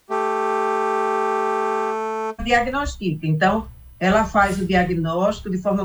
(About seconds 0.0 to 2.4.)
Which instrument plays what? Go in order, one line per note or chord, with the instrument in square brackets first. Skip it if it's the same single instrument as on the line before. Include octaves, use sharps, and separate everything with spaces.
[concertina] A3 [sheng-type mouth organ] G4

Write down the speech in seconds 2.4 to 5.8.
diagnostica. Então, ela faz o diagnóstico de forma